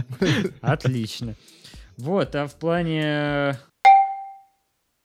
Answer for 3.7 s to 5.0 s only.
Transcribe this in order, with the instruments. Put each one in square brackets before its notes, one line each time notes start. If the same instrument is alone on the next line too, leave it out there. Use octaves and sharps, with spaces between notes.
[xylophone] G5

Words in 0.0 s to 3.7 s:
Отлично. Вот, а в плане э,